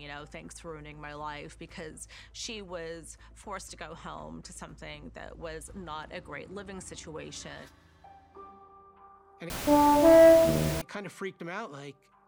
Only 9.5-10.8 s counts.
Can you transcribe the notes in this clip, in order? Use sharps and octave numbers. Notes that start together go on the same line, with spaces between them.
D4
E4
D#2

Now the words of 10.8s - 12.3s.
it kind of freaked him out like,